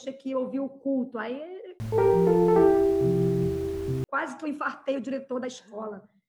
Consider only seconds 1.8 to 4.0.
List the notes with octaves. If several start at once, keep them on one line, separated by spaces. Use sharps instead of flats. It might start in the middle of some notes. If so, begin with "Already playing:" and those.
Already playing: A2
A4
G4 A#4
F3
F4 A4
A4
E2 E4 G4
C3 F3
E2
C3